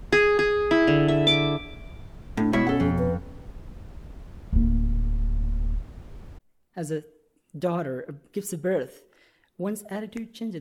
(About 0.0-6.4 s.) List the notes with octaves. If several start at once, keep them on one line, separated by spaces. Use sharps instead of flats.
G#4
G#4
E4
D3
E5
D6
A2 D4
B2 G#3 E4 C#5 E5
C#4 A4 F#5
F2
B4
D1 A#3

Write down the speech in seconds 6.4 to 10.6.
has a daughter, uh, gives a birth, one's attitude changes.